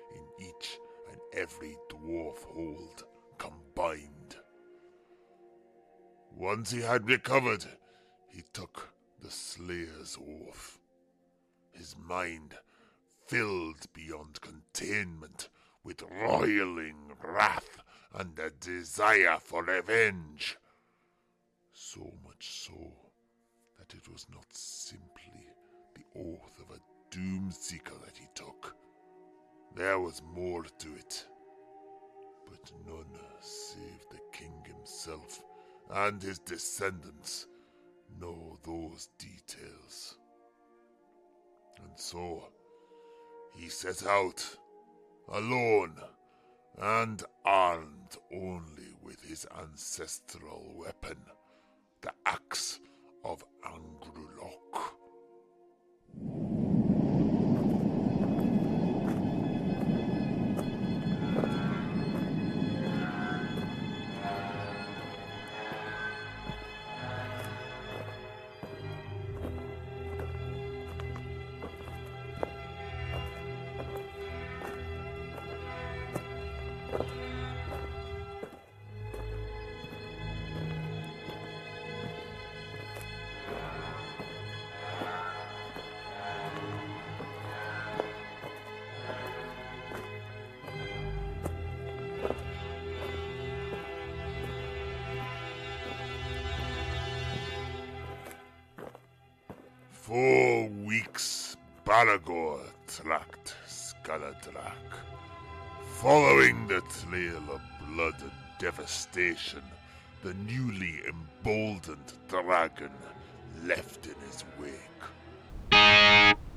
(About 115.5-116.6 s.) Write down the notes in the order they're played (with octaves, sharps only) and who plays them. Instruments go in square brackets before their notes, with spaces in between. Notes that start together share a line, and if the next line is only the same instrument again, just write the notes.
[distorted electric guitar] D#4 G#4